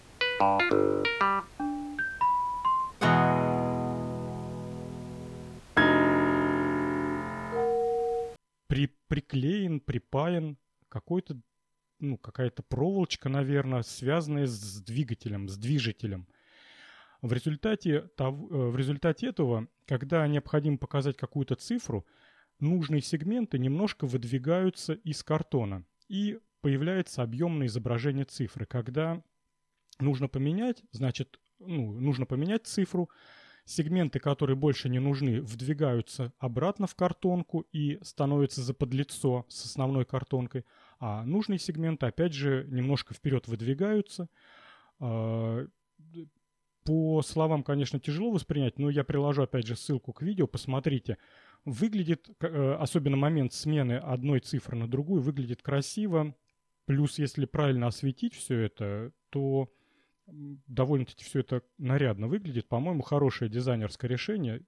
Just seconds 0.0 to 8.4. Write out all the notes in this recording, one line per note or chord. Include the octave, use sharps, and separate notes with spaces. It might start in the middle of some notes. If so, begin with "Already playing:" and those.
B4
G2
F4
G1
A#4
G3
D4
G6
B5
C6
E2 B2 G#3 G#4 F#5
F1 D4 D#4 F#4 G#6
A#4 F#5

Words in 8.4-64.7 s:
при, приклеен, припаян какой-то, ну, какая-то проволочка, наверное, связанная с двигателем, с движителем– в результате, э, в результате этого, когда необходимо показать какую-то цифру, нужные сегменты немножко выдвигаются из картона, и появляется объемное изображение цифры. Когда нужно поменять, значит, ну, нужно поменять цифру, сегменты, которые больше не нужны, вдвигаются обратно в картонку и становятся за подлицо с основной картонкой, а нужные сегменты, опять же, немножко вперед выдвигаются, а, по словам, конечно, тяжело воспринять, но я приложу опять же ссылку к видео, посмотрите. Выглядит, э, особенно момент смены одной цифры на другую, выглядит красиво. Плюс, если правильно осветить все это, то довольно-таки все это нарядно выглядит. По-моему, хорошее дизайнерское решение.